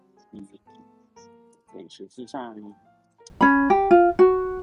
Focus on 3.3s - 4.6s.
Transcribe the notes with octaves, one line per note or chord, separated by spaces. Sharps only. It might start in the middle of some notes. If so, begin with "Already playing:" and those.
C#4 B5
G4
F4
F#4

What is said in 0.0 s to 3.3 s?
嗯，对，实际上